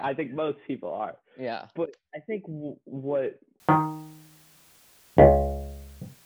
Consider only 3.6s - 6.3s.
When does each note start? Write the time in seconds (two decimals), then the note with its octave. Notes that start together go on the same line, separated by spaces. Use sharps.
3.69 D#3
5.18 C#2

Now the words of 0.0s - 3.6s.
I think most people are. Yeah. But I think w- what